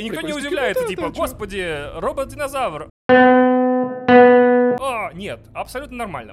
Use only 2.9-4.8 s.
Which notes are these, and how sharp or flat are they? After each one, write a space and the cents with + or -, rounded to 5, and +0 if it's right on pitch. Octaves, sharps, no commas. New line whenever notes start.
B3 +40
B3 -5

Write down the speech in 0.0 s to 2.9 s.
и никто не удивляется, Да, типа, да, господи, робот-динозавр.